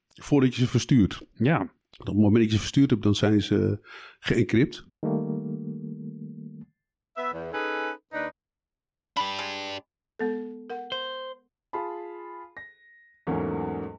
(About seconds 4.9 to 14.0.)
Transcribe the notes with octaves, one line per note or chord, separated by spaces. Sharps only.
D#3 G3 A3 A#3
B3 B4 E5
E2
C#4 D#4 G#4 A4 B4
D#2 D4 D#4 B4
D4 G4 B5
G#3
G#3 B3 A4
A#4 F#5
C5
F4 G#4 A5 B5
A#6
E2 G#2 F#3 A3 A#3 C#4